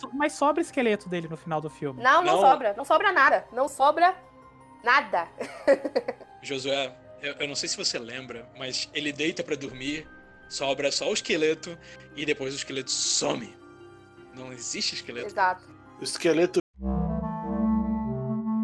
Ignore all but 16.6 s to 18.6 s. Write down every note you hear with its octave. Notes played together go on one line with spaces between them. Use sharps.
C2
E3
A3
A3
C2
A3
C2
A3
C3
A3
A3
A3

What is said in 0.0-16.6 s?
mas sobra esqueleto dele no final do filme. Não, não, Não. sobra. Não sobra nada. Não sobra nada. Josué, eu, eu não sei se você lembra, mas ele deita pra dormir, sobra só o esqueleto e depois o esqueleto some. Não existe esqueleto. Exato. O esqueleto